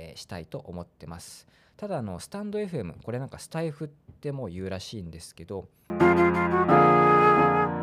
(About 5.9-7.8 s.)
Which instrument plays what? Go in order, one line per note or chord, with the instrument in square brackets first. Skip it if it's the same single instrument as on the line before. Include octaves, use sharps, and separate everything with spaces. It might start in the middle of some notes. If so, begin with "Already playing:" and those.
Already playing: [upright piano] F2 F3 G#3
[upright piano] F2 F3 G#3 [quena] F4
[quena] F4
F4
F#4
[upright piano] F2 D3 F3 A#3 F4 [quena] G#4
[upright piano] F2 D3 F3 A#3 F4